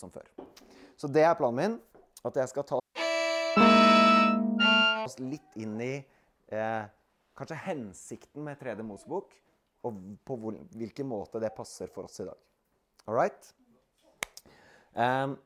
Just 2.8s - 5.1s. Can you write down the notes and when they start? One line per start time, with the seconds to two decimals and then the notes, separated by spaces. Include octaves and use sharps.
2.96 E4 D5
3.57 G#3 A#3 D#4 E4 E6
4.60 A3 F6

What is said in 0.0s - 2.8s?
som før. Så det er planen min. At jeg skal ta